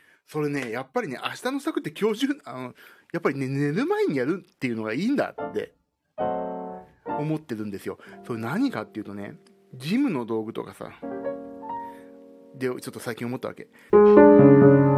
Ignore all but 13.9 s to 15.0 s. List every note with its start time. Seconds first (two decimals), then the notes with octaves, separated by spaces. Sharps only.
13.93 G#3
14.17 D4
14.39 C#3
14.61 C#3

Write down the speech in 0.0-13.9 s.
それね、やっぱりね、明日の支度って今日中、あの、やっぱりね、寝る前にやるっていうのがいいんだって思ってるんですよ。それ何かっていうとね、ジムの道具とかさ、で、ちょっと最近思ったわけ。